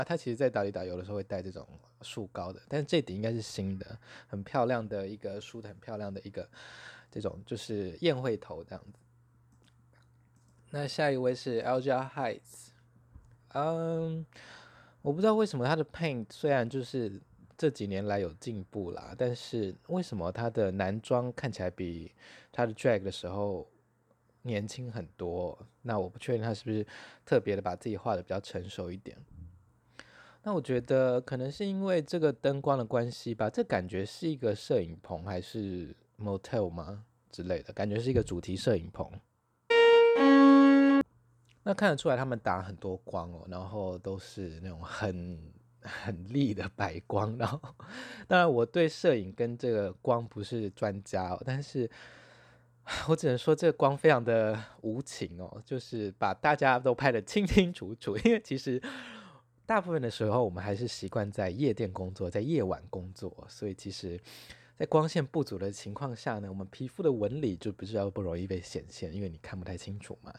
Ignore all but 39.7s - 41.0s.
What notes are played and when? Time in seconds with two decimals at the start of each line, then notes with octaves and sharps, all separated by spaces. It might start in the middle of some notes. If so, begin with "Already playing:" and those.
Already playing: A#4
40.17 C#4